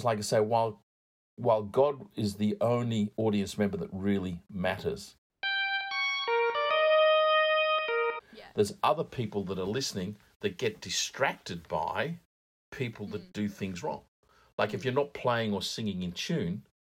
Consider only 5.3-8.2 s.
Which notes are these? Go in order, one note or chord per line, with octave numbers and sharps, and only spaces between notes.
G5
C#6
A#4
D5
D#5
A#4